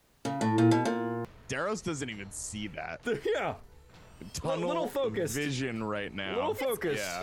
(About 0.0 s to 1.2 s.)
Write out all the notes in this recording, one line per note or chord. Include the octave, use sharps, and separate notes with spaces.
C#3
A2
A#2
B2
A#2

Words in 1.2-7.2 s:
Daros doesn't even see that. Yeah. Tunnel little focused. vision right now. Little focus. Yeah.